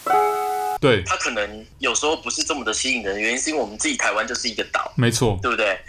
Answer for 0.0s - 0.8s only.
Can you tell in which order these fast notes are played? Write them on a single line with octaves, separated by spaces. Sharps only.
E5 F#5 G#4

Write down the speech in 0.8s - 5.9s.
对，它可能有时候不是这么的吸引人，原因是因为我们自己台湾就是一个岛，没错，对不对？